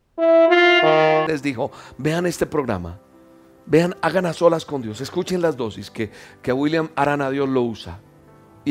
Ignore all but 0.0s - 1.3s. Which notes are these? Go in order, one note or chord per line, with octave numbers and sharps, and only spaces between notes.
E4
F4
D#3